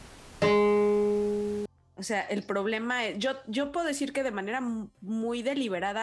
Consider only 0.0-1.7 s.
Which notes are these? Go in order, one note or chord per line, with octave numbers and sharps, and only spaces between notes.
G#3